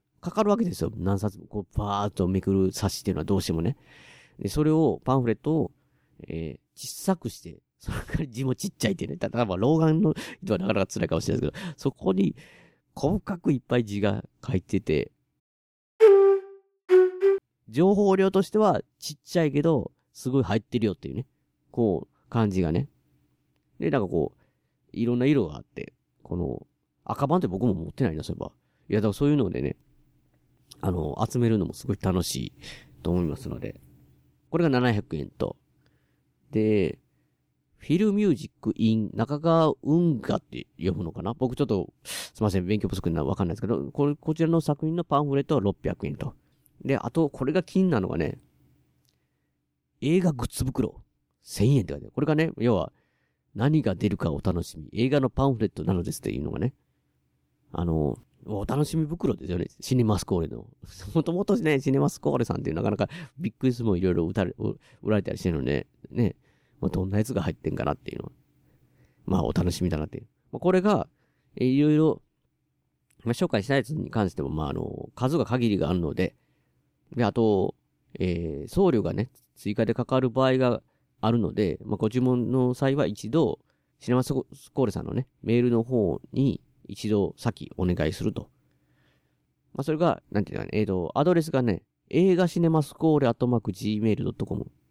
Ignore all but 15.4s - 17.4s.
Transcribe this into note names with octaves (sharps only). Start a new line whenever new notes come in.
A4
G4
F#4
G4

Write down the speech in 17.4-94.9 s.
情報量としてはちっちゃいけど、すごい入ってるよっていうね。こう、感じがね。で、なんかこう、いろんな色があって、この、赤版って僕も持ってないな、そういえば。いや、だからそういうのでね、あの、集めるのもすごい楽しいと思いますので。これが700円と。で、フィルミュージックイン中川運河って読むのかな？僕ちょっと、すいません、勉強不足になるわかんないですけど、これ、こちらの作品のパンフレットは600円と。で、あと、これが気になのがね、映画グッズ袋、1000円って書いてある。これがね、要は、何が出るかお楽しみ。映画のパンフレットなのですっていうのがね。あの、お楽しみ袋ですよね。シネマスコーレの。もともとね、シネマスコーレさんっていうなかなかビッグスもいろいろ売たれ、売られたりしてるので、ね、まあ、どんなやつが入ってんかなっていうの。まあ、お楽しみだなっていう。まあ、これが、えいろいろ、まあ、紹介したやつに関しても、まあ、あの、数が限りがあるので、で、あと、えー、送料がね、追加でかかる場合があるので、まあ、ご注文の際は一度、シネマスコーレさんのね、メールの方に一度先お願いすると。まあ、それが、なんていうかね、えっ、と、アドレスがね、映画シネマスコーレアットマーク gmail.com っ